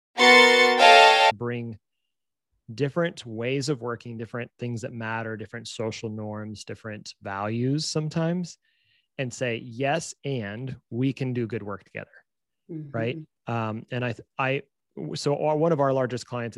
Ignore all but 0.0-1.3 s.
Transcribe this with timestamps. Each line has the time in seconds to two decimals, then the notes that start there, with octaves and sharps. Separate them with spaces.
0.17 B3 F#4 A#4 C6 A6 C#7
0.77 A4 C#5 D#5 F5 G5 A5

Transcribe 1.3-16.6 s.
bring different ways of working, different things that matter, different social norms, different values sometimes, and say, yes, and we can do good work together. Right. Mhm. Um, and I, I, so our, one of our largest clients